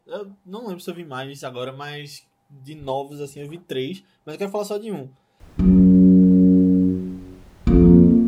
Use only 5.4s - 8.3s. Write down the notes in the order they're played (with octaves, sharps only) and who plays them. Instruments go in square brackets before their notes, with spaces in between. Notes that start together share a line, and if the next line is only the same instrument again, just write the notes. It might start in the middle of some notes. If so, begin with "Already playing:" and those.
[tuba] F#2 [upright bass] F#3
[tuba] F2 [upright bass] A#3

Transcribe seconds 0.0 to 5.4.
Eu não lembro se eu vi mais agora, mas de novos, assim, eu vi três. Mas eu quero falar só de um.